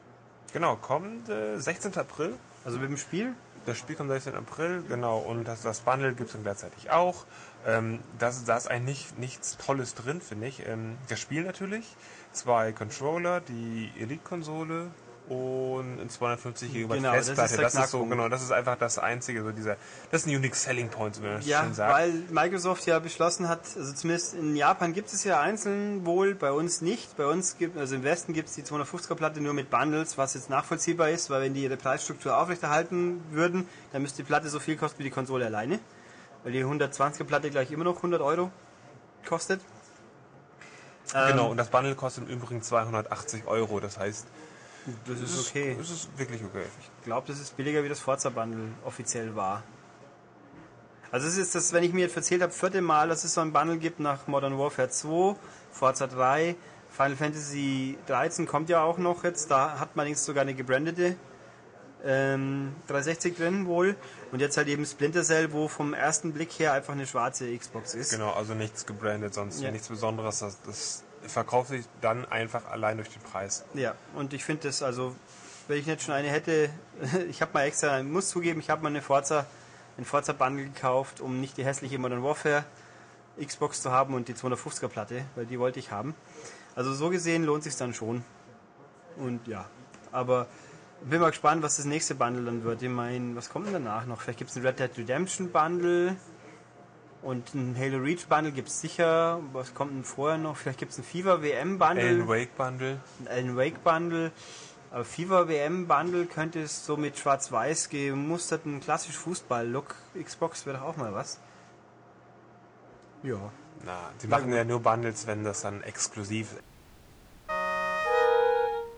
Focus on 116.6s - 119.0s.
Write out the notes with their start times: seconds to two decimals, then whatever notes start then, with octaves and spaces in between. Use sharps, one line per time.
117.49 F#3 D#5
118.06 A#4 B4 G#5